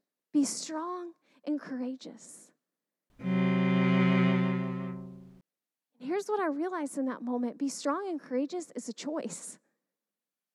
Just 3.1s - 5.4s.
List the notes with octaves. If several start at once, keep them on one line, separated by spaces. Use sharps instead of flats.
C3 F#3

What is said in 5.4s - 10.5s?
And here's what I realized in that moment be strong and courageous is a choice.